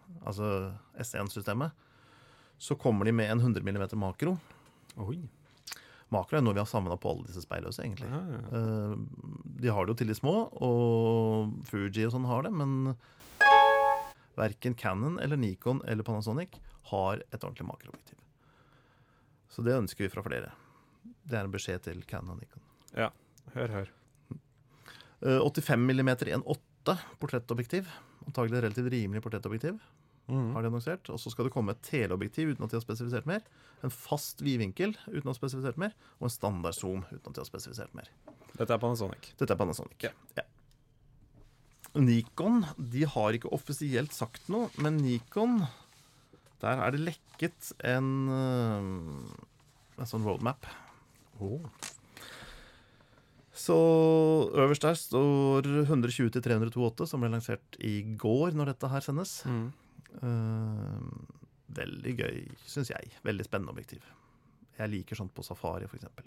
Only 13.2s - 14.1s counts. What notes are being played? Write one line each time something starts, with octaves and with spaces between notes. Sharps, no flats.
A4 C#5 G#5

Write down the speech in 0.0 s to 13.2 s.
altså S1-systemet, så kommer de med en 100 mm makro. Oi. Makro er noe vi har savna på alle disse speilløse, egentlig. Ja, ja. Eh, de har det jo til de små, og Fuji og sånn har det, men